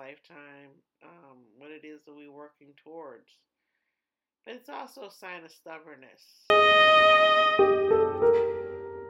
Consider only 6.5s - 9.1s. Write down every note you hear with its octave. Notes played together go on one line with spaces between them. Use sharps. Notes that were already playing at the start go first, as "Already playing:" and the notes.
Already playing: G#4 D#5
G4
A4
A#4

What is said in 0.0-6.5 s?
lifetime, um, what it is that we're working towards. But it's also a sign of stubbornness,